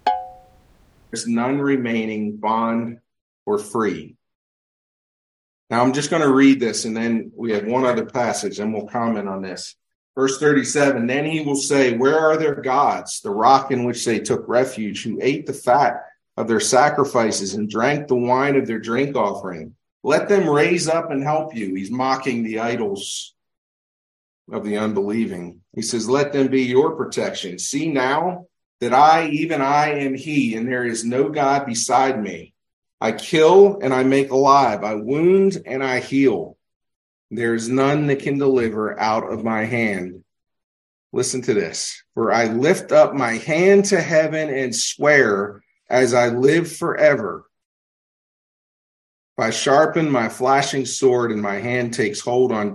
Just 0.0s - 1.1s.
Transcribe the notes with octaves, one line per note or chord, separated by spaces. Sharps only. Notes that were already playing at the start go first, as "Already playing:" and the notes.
C5 F#5 G#5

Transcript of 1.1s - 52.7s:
is none remaining, bond or free. Now I'm just going to read this and then we have one other passage and we'll comment on this. Verse 37 Then he will say, Where are their gods, the rock in which they took refuge, who ate the fat of their sacrifices and drank the wine of their drink offering? Let them raise up and help you. He's mocking the idols of the unbelieving. He says, Let them be your protection. See now that I, even I, am He, and there is no God beside me. I kill and I make alive. I wound and I heal. There's none that can deliver out of my hand. Listen to this. For I lift up my hand to heaven and swear as I live forever. If I sharpen my flashing sword and my hand takes hold on